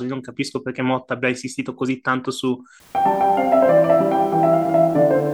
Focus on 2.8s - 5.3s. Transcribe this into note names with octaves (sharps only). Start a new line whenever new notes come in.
G5
G3 A5
G5
C4 F5
E5
C5
E3 D5
D5
E5
G3
G5
E3 G5
E5
F5
E3
F5
E5
D3 D5
C5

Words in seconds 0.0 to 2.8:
Io non capisco perché Motta abbia insistito così tanto su